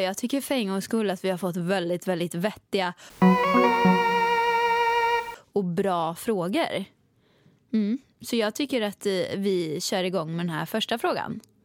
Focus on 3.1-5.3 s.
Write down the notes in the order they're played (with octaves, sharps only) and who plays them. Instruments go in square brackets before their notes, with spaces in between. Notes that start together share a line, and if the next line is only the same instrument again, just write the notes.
[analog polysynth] F#3 [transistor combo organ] B4
[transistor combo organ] C#5
[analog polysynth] B3 F#4
[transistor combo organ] A#4
[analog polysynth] F#3